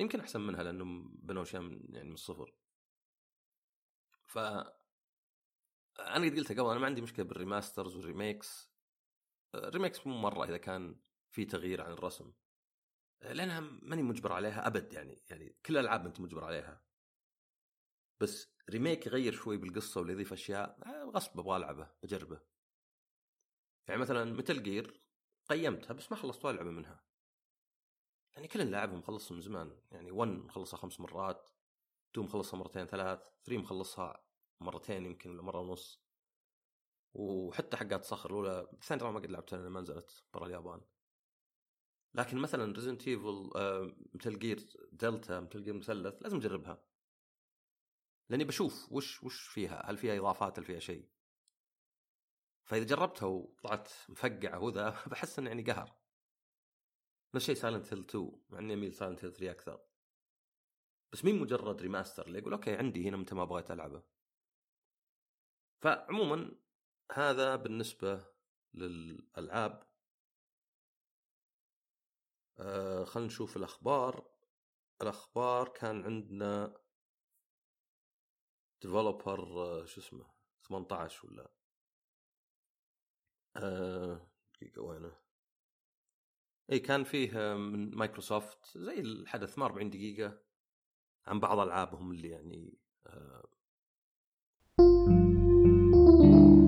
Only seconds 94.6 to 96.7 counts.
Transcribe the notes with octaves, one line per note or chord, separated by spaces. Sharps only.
G1 F4
G2 F3
G1
G2 F3
D2 F4
E4
D3 G3 D4
E4